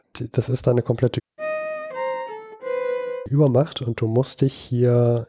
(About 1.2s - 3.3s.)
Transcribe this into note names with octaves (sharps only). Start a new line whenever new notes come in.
D#5
C5 A#5
A4
B4 C5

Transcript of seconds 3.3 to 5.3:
Übermacht und du musst dich hier